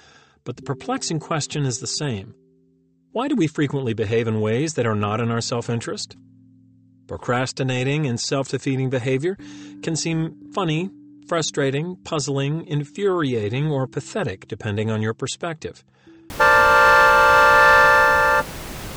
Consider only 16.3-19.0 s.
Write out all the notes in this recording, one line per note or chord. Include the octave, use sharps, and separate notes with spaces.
A#4 C5 D5 A5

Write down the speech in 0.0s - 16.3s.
But the perplexing question is the same. Why do we frequently behave in ways that are not in our self interest? Procrastinating and self defeating behavior can seem funny, frustrating, puzzling, infuriating, or pathetic depending on your perspective.